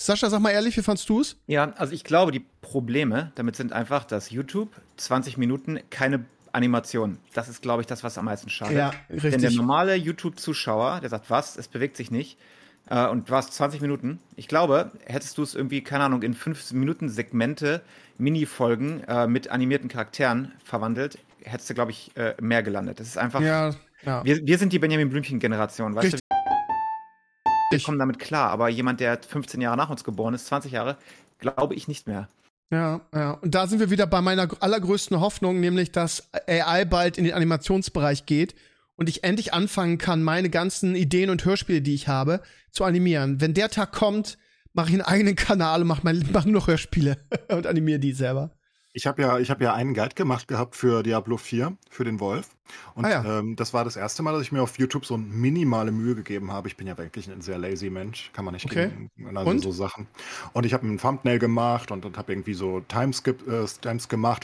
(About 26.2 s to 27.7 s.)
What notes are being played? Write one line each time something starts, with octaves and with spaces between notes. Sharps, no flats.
G5
G5
G#5
A5
A5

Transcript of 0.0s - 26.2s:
Sascha, sag mal ehrlich, wie fandst du es? Ja, also ich glaube, die Probleme damit sind einfach, dass YouTube 20 Minuten keine Animation. Das ist, glaube ich, das, was am meisten schadet. Ja, richtig. Denn der normale YouTube-Zuschauer, der sagt, was, es bewegt sich nicht. Äh, und du hast 20 Minuten. Ich glaube, hättest du es irgendwie, keine Ahnung, in 5 Minuten Segmente, Mini-Folgen äh, mit animierten Charakteren verwandelt, hättest du, glaube ich, äh, mehr gelandet. Das ist einfach. Ja, ja. Wir, wir sind die Benjamin Blümchen-Generation, weißt Richtig.